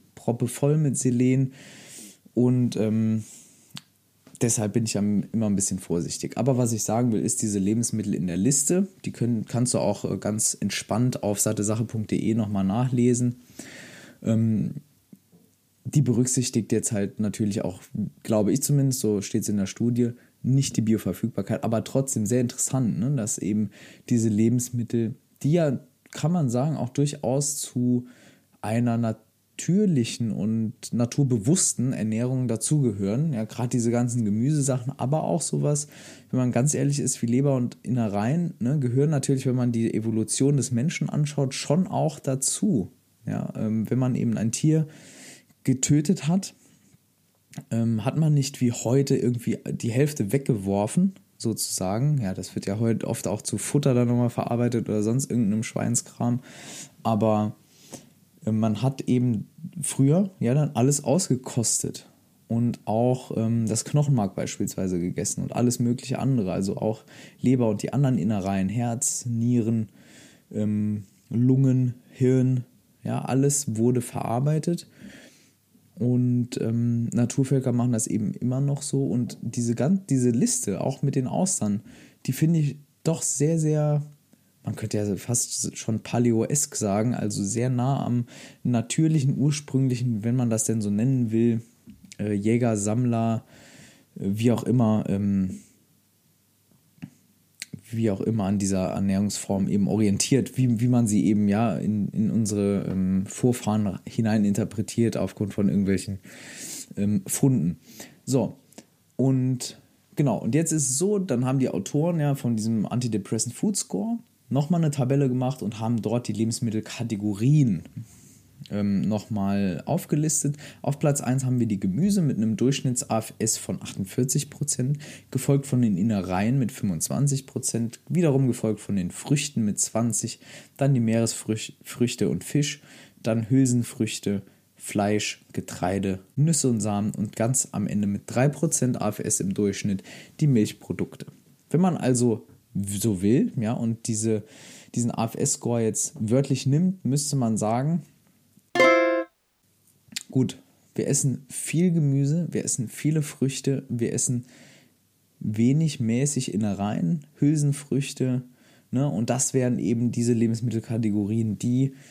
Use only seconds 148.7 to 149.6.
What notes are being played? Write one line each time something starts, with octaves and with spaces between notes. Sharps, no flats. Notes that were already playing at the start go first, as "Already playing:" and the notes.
E4 F4 C5